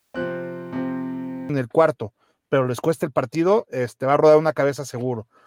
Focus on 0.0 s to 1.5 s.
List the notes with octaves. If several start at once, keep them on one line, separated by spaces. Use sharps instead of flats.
C3 F3 C4 F#6
C3 F3 C4